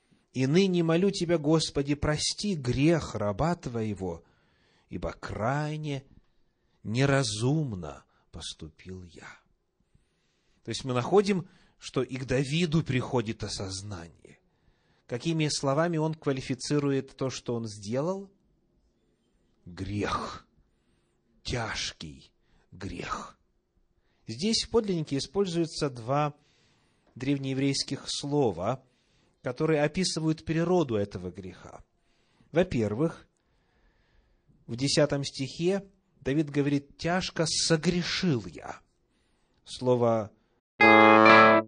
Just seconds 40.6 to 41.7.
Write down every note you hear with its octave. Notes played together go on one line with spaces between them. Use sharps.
A2 G#4
E4 D5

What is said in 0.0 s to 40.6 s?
И ныне молю Тебя, Господи, прости грех раба Твоего, ибо крайне неразумно поступил я». То есть мы находим, что и к Давиду приходит осознание Какими словами он квалифицирует то, что он сделал? Грех. Тяжкий грех. Здесь в подлиннике используются два древнееврейских слова, которые описывают природу этого греха. Во-первых, в десятом стихе Давид говорит, тяжко согрешил я. Слово